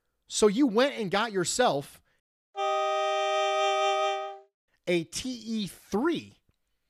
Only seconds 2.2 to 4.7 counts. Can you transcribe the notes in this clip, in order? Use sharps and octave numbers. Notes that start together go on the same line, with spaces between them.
G4 D#5